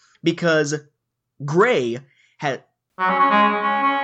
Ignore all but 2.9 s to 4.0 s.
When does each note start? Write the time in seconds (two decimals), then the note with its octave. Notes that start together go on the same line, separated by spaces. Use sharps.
2.99 F#3
3.09 C#4
3.20 C#4
3.30 G#3
3.62 C#4
3.83 C#4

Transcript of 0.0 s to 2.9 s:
because Gray had